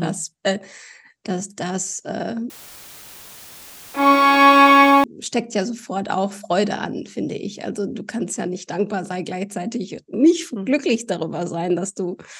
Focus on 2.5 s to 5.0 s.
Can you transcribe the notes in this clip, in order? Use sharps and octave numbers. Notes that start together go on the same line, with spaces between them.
C#4 C#6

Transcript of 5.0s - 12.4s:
steckt ja sofort auch Freude an, finde ich. Also du kannst ja nicht dankbar sein, gleichzeitig nicht mhm. glücklich darüber sein, dass du